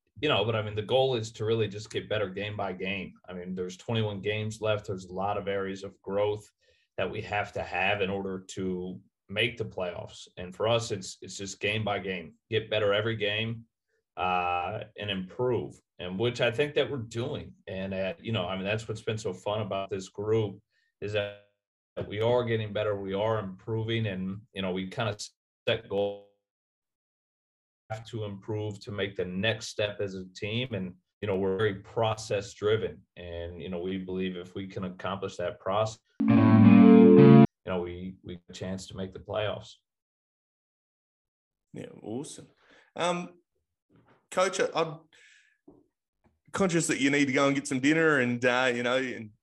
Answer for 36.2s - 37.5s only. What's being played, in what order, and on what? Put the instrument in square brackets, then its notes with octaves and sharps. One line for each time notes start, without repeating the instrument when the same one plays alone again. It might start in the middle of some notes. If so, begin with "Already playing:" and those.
Already playing: [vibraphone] A3 C#4
[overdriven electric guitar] A#2 [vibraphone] A#3
[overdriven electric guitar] A2
[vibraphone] G3
[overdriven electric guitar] A#2 [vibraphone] C#4
[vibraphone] A4
F4
[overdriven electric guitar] C#3 [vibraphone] A3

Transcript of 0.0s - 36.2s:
you know, but I mean, the goal is to really just get better game by game. I mean, there's 21 games left. There's a lot of areas of growth that we have to have in order to make the playoffs. And for us, it's it's just game by game, get better every game, uh, and improve, and which I think that we're doing. And at, you know, I mean, that's what's been so fun about this group is that we are getting better, we are improving, and you know, we kind of set goals have to improve to make the next step as a team and you know we're very process driven and you know we believe if we can accomplish that process